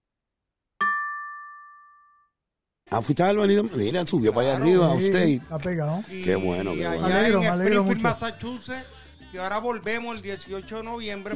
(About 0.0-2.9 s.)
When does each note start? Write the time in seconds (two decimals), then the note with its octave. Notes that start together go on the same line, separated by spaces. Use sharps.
0.81 D6 A6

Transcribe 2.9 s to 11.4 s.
Ah, fuiste a Albany. Mira, subió para allá Claro, arriba, Sí, usted. Está pegado. Y Qué bueno, qué allá bueno. Me alegro, en me alegro Springfield, mucho. Massachusetts, que ahora volvemos el 18 de noviembre.